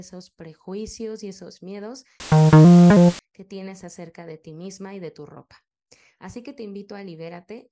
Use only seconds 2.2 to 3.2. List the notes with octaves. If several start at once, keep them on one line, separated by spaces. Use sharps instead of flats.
D#3
D#3
F3
G#3
F3